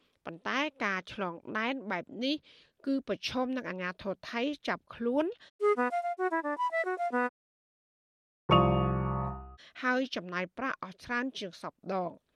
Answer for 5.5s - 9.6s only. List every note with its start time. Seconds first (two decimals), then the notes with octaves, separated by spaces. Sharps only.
5.61 G#4
5.77 B3
5.91 F5
6.03 F5
6.18 F#4
6.31 E4
6.43 D4
6.58 B5
6.71 E5
6.85 F#4
6.98 F5
7.12 B3
8.49 C2 F3 D5 C#6 D#6 F7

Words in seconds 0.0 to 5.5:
ប៉ុន្តែការឆ្លងដែនបែបនេះគឺប្រឈមនឹងអាញាធរថៃចាប់ខ្លួន